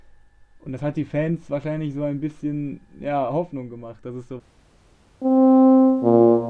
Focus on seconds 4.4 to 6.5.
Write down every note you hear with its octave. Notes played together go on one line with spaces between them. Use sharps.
C4
A#2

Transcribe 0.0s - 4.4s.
Und das hat die Fans wahrscheinlich so ein bisschen ja, Hoffnung gemacht, dass es so